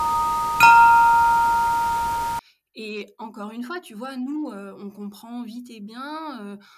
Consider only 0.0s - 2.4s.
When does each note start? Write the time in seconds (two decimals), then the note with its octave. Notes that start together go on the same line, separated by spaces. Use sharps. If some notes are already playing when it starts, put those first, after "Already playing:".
Already playing: A#5 D#6
0.60 A#5 F6 D#7